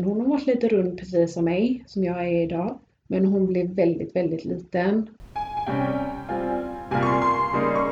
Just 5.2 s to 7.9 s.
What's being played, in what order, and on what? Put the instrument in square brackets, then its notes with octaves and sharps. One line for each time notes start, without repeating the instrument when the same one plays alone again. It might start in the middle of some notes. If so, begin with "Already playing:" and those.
[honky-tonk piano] G#5
G#5
[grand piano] C3 G3 C#4 [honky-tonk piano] G5
[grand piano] G3 C4 F4 [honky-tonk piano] G#5
[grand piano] C3 G3 A#3 F4 A#4 [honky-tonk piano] G#5
[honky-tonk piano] C#6
C6
C6
[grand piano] C#3 G3 A#3 D#4 A#4
[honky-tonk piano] C#6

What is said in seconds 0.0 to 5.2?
Hon har varit lite rund precis som mig, som jag är idag. Men hon blev väldigt, väldigt liten.